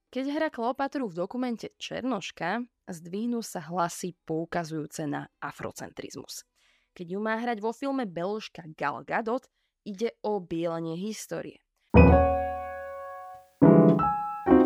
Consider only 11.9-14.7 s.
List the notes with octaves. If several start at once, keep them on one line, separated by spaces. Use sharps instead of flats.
D#1 F2 B4 D#7
C#5 F#5
D3 E3 F3 G3 G#3
G#5 E6
C4 D#4 F4 F#4 G5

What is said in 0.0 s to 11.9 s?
Keď hra Kleopatru v dokumente Černoška, zdvihnú sa hlasy poukazujúce na afrocentrizmus. Keď ju má hrať vo filme Beložka Gal Gadot, ide o bielenie histórie.